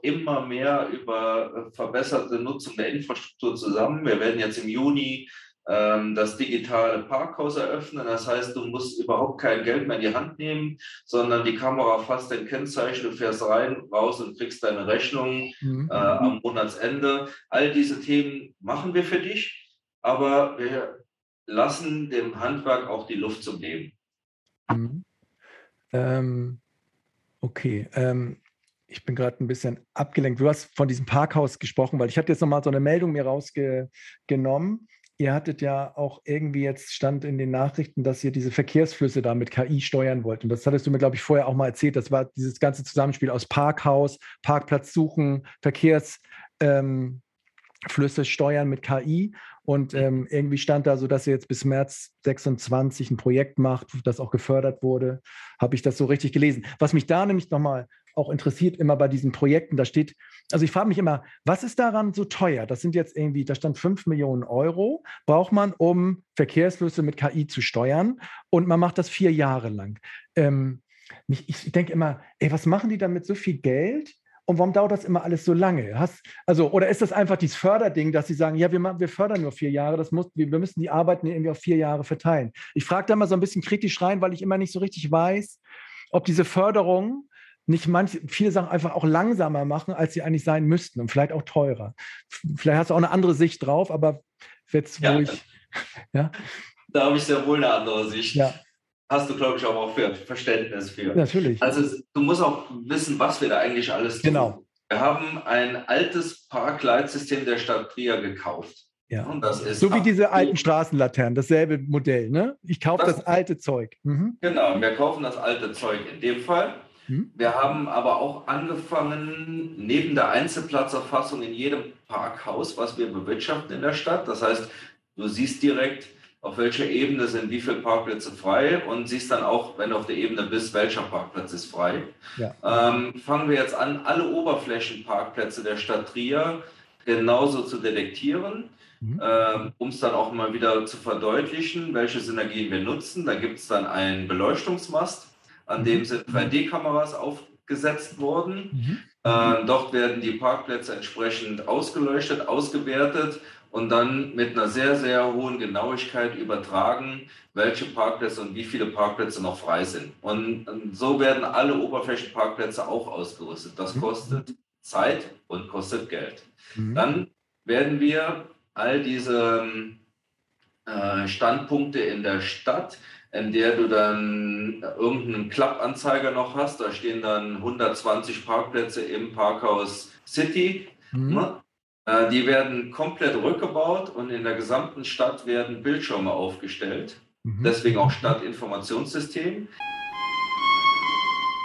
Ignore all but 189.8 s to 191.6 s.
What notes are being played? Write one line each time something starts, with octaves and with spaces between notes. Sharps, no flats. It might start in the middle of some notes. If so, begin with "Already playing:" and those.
Already playing: G#5
C6
C#6
C6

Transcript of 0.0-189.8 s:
immer mehr über verbesserte Nutzung der Infrastruktur zusammen. Wir werden jetzt im Juni ähm, das digitale Parkhaus eröffnen. Das heißt, du musst überhaupt kein Geld mehr in die Hand nehmen, sondern die Kamera fasst dein Kennzeichen, du fährst rein, raus und kriegst deine Rechnung mhm. äh, am Monatsende. All diese Themen machen wir für dich, aber wir lassen dem Handwerk auch die Luft zum Leben. Mhm. Ähm, okay. Ähm, ich bin gerade ein bisschen abgelenkt. Du hast von diesem Parkhaus gesprochen, weil ich hatte jetzt nochmal so eine Meldung mir rausgenommen ihr hattet ja auch irgendwie jetzt stand in den Nachrichten, dass ihr diese Verkehrsflüsse da mit KI steuern wollt. Und das hattest du mir, glaube ich, vorher auch mal erzählt. Das war dieses ganze Zusammenspiel aus Parkhaus, Parkplatz suchen, Verkehrsflüsse ähm, steuern mit KI. Und ähm, irgendwie stand da so, dass ihr jetzt bis März 26 ein Projekt macht, das auch gefördert wurde. Habe ich das so richtig gelesen? Was mich da nämlich nochmal auch interessiert, immer bei diesen Projekten, da steht, also ich frage mich immer, was ist daran so teuer? Das sind jetzt irgendwie, da stand 5 Millionen Euro, braucht man, um Verkehrsflüsse mit KI zu steuern und man macht das vier Jahre lang. Ähm, ich, ich denke immer, ey, was machen die damit so viel Geld? Und warum dauert das immer alles so lange? Hast, also, oder ist das einfach dieses Förderding, dass sie sagen, ja, wir, wir fördern nur vier Jahre, das muss, wir, wir müssen die Arbeiten irgendwie auf vier Jahre verteilen. Ich frage da mal so ein bisschen kritisch rein, weil ich immer nicht so richtig weiß, ob diese Förderung nicht manche, viele Sachen einfach auch langsamer machen, als sie eigentlich sein müssten und vielleicht auch teurer. Vielleicht hast du auch eine andere Sicht drauf, aber jetzt, wo ja, ich, ja. Da habe ich sehr wohl eine andere Sicht. Ja. Hast du, glaube ich, auch für Verständnis für. Natürlich. Also du musst auch wissen, was wir da eigentlich alles tun. Genau. Wir haben ein altes Parkleitsystem der Stadt Trier gekauft. Ja. Und das ist so wie diese alten Straßenlaternen, dasselbe Modell, ne? Ich kaufe das, das, alte Zeug. Mhm. Genau, wir kaufen das alte Zeug in dem Fall. Mhm. Wir haben aber auch angefangen, neben der Einzelplatzerfassung in jedem Parkhaus, was wir bewirtschaften in der Stadt. Das heißt, du siehst direkt, auf welcher Ebene sind wie viele Parkplätze frei und siehst dann auch, wenn du auf der Ebene bist, welcher Parkplatz ist frei. Ja. Ähm, fangen wir jetzt an, alle Oberflächenparkplätze der Stadt Trier genauso zu detektieren, mhm. ähm, um es dann auch mal wieder zu verdeutlichen, welche Synergien wir nutzen. Da gibt es dann einen Beleuchtungsmast, an dem sind 3D-Kameras aufgesetzt worden. Mhm. Äh, dort werden die Parkplätze entsprechend ausgeleuchtet, ausgewertet und dann mit einer sehr, sehr hohen Genauigkeit übertragen, welche Parkplätze und wie viele Parkplätze noch frei sind. Und, so werden alle Oberflächenparkplätze auch ausgerüstet. Das mhm. kostet Zeit und kostet Geld. Mhm. Dann werden wir all diese äh, Standpunkte in der Stadt in der du dann irgendeinen Klappanzeiger noch hast. Da stehen dann 120 Parkplätze im Parkhaus City. Mhm. Ne? Äh, die werden komplett rückgebaut und in der gesamten Stadt werden Bildschirme aufgestellt. Mhm. Deswegen auch Stadtinformationssystem.